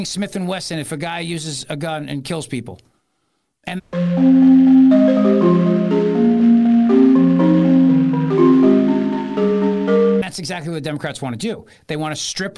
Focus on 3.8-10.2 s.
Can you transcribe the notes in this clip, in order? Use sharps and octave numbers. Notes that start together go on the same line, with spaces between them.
F3 C5
C4
C4
C4
G#3 D#5
C5
G#3
G4
F3 F4
G#3
C#4 G#4
A#3
A#3
A#3
C4 G4
F3
F3 D#4
C4
D#3
D#3
G4
C4 F4
G#3 G4
C#4
C#4
G3 G#4
C#4
G3 A#4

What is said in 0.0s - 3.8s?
Smith and Wesson if a guy uses a gun and kills people? And